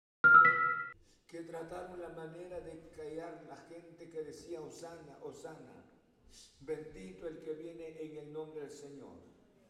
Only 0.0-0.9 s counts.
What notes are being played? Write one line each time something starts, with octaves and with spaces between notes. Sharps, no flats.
F6
E6
B6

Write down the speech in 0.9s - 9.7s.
que trataron la manera de callar la gente que decía Osana, Osana, bendito el que viene en el nombre del Señor.